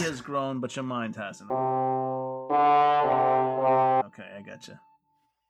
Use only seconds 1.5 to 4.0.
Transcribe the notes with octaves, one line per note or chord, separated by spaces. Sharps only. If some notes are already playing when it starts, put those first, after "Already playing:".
Already playing: C3
D3
C3
C3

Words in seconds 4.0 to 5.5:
Okay, I got you.